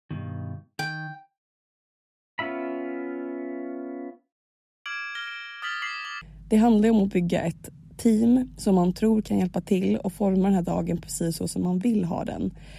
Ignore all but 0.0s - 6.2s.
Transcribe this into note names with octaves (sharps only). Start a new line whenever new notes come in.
G2 B2 D#3
D#3 G5
B3 C#4 F4 E5 B5
D6 F6 G#6 D7 F#7
F6 A#6 G7
D7
D#6 F6 A6 B6 F#7 G7
D6 B6 C7 F#7
D6 F#7 G7